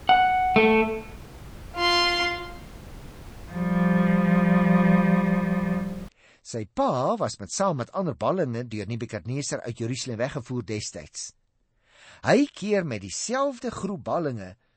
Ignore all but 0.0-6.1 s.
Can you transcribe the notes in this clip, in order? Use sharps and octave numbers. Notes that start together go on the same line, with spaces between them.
F#5
A3
F4 C6
F3 G3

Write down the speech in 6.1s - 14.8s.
Sy pa was met saam met ander ballinge deur Nebukadneser uit Jerusalem weggevoer destyds. Hy keer met dieselfde groep ballinge